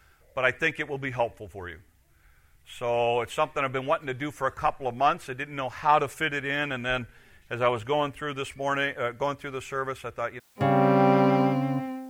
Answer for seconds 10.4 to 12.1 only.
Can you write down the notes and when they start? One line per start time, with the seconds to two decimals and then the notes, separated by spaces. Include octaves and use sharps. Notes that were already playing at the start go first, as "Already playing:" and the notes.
10.61 C#3 G3 C4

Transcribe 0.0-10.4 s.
but I think it will be helpful for you. So it's something I've been wanting to do for a couple of months. I didn't know how to fit it in, and then as I was going through this morning, uh, going through the service, I thought, you